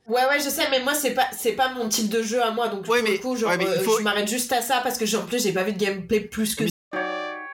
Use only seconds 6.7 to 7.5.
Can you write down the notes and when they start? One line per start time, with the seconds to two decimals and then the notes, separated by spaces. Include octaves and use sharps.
6.93 F#3 D#4 G4 C#5 D5 F#5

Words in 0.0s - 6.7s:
Ouais ouais je sais mais moi c'est pas c'est pas mon type de jeu à moi donc Ouais, pour mais- le coup genre ouais, mais il euh, faut- je m'arrête juste à ça parce que en plus j'ai pas vu de gameplay plus que Mais